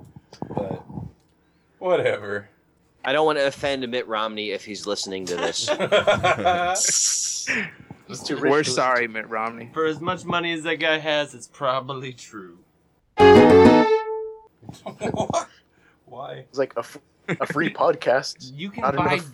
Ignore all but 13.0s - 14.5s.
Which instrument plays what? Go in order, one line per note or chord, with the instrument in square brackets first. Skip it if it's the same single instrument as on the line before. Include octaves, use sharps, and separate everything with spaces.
[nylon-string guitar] F#2 [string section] G#4
[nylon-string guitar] E3 B3 D#4
[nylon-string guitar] F#2 [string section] A4
[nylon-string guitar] E3 B3 D#4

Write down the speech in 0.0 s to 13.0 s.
but whatever. I don't want to offend Mitt Romney if he's listening to this. He's too rich We're to sorry, Mitt Romney. For as much money as that guy has, it's probably true.